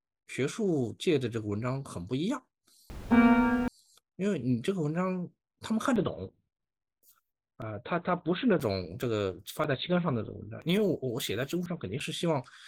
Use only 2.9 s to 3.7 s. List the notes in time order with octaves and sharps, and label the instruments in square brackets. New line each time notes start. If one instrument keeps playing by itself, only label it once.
[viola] A#3 [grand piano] B3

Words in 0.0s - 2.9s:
学术界的这个文章很不一样，